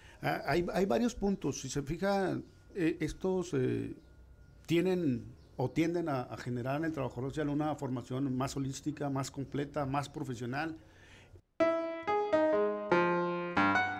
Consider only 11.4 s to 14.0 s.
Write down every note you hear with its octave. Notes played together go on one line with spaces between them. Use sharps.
E4
G#4
D#4
G#3
F3
G2
F#5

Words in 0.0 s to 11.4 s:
Ah, hay, hay, varios puntos. Si se fija, eh, estos eh, tienen o tienden a, a, generar en el trabajo social una formación más holística, más completa, más profesional,